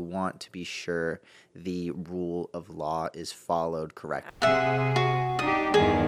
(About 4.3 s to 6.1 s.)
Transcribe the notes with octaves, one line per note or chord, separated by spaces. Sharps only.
C3 G#4 E5 F#5
F#4
D4 D#4 G4 D#6
E2 G2 D#3 G#4